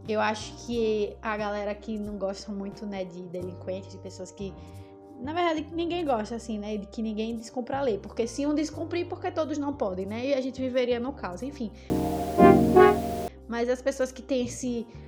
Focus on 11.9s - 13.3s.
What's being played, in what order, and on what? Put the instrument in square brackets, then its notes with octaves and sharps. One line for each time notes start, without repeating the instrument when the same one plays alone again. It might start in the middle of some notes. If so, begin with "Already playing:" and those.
Already playing: [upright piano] D#2 C#3 F#3 A#3 D#4
[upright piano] D#2 C#3 F#3 A#3 D#4 [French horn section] F4 G4
[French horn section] F#4 G#4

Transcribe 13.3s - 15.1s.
Mas as pessoas que têm esse,